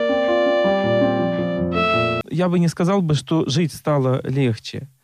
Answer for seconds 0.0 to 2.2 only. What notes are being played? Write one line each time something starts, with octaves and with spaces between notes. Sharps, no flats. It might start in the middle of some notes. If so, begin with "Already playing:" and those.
Already playing: A#3 D5
C4
F4
C4
G3
A#2
C4
F3
F3
F2
A3 E5
A#2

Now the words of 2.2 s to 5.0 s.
Я бы не сказал бы, что жить стало легче.